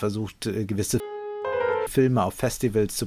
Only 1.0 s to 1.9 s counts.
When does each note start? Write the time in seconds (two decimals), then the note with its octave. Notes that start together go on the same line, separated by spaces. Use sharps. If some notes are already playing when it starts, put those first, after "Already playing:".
Already playing: G#4
1.45 C5
1.53 B4
1.60 A#4
1.69 A4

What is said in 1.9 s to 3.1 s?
Filme auf Festivals zu